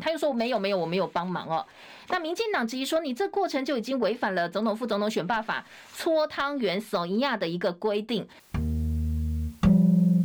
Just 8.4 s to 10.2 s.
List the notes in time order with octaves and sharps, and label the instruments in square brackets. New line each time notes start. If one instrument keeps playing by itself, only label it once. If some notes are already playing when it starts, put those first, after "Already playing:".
[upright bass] D#2
F3 G3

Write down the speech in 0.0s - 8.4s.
他又说没有，没有，我没有帮忙哦。那民进党质疑说，你这过程就已经违反了总统副总统选罢法搓汤圆索尼亚的一个规定。